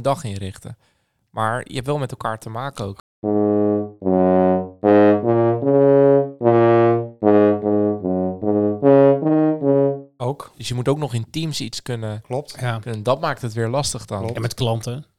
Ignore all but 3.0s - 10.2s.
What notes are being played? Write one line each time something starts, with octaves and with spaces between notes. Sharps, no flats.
G#2
F#2
G#2
A#2
C#3
A#2
G#2
G#2
F#2
G#2
C#3
D#3
C#3